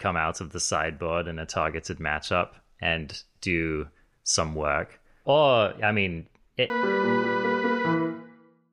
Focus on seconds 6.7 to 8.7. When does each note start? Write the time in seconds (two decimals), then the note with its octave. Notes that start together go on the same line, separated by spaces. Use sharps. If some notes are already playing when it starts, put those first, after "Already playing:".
Already playing: A#3 B4
6.83 G3
7.03 A#2
7.24 G3
7.44 A#3
7.64 A#3
7.85 E3